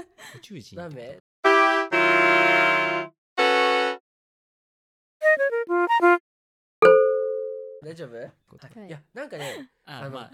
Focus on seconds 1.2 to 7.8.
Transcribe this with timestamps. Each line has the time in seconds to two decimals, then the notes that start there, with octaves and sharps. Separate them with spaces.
1.45 E4 G4
1.92 D#3 F#3 E4 F4
3.38 C#4 F#4 A4 B4
5.23 D#5
5.38 C#5
5.51 A#4
5.68 F4
5.88 A#5
6.01 F4
6.82 A4 C5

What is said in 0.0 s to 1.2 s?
宙人ダメ？